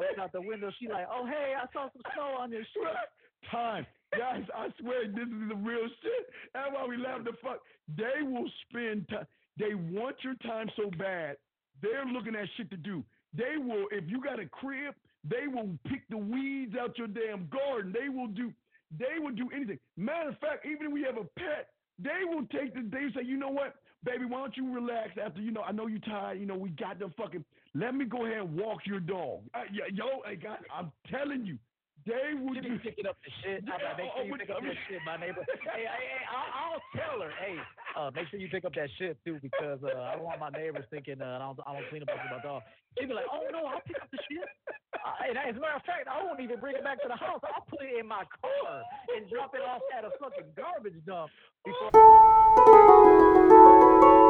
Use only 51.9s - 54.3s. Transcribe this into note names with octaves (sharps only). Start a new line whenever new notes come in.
A4
B4
A4
G#4
F#4
E4
E4
F#4
A4
C#5
B4
C#5